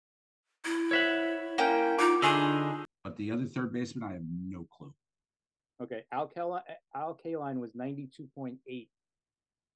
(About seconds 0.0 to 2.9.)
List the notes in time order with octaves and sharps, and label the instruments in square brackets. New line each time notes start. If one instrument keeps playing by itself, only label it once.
[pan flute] E4
[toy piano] A#4 C5 [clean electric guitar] C#5 E5 F#5
[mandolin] A#3 C#4 G5
[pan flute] D#4 [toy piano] F4 F#5 [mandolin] D6
[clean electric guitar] D3 [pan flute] D4 [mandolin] D#4 G#4 [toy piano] G4 E5 E6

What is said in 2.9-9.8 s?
But the other third baseman, I have no clue. Okay, Al Kaline, Al Kaline was 92.8